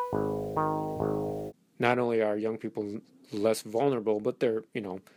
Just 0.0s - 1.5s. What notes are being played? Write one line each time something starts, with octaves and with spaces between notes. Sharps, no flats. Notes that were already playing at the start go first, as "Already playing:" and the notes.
Already playing: B4
G#1
D#3
G#1